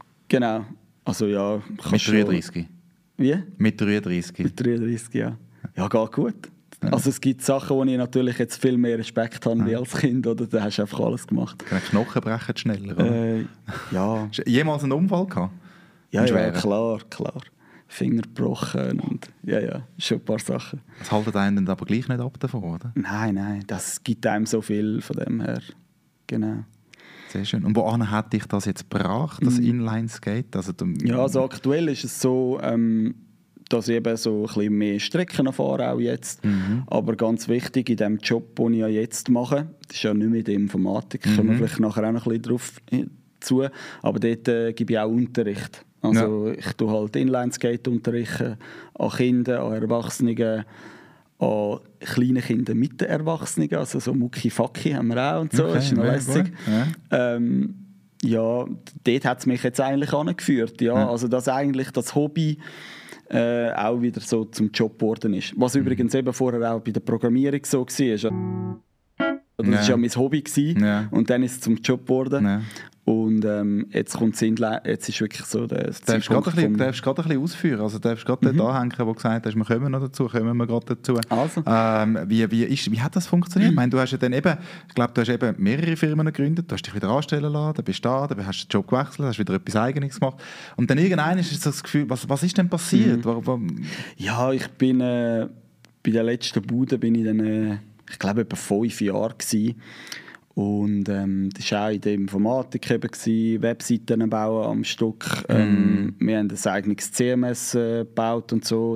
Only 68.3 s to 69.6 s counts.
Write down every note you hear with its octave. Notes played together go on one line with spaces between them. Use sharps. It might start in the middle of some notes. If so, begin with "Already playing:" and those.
Already playing: A2 F#3
C#4 E4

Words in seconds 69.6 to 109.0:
Oder? Das war ja. ja mein Hobby gewesen, ja. und dann ist es zum Job geworden. Und ähm, jetzt kommt Sindle, jetzt ist wirklich so der Darfst du gerade ein, bisschen, ein bisschen ausführen? Also darfst gerade mhm. da hängen, wo gesagt hast, wir kommen noch dazu, kommen wir gerade dazu. Also. Ähm, wie, wie, ist, wie hat das funktioniert? Mhm. Ich meine, du hast ja dann eben, ich glaube, du hast eben mehrere Firmen gegründet, du hast dich wieder anstellen lassen, dann bist du da, dann hast du den Job gewechselt, hast wieder etwas Eigenes gemacht. Und dann irgendwann ist das Gefühl, was, was ist denn passiert? Mhm. Ja, ich bin äh, bei der letzten Bude bin ich dann, äh, ich glaube, etwa fünf Jahre gewesen. Und ähm, das war auch in der Informatik, eben, gewesen, Webseiten bauen am Stück. Ähm, mm. Wir haben ein eigenes CMS äh, gebaut und so.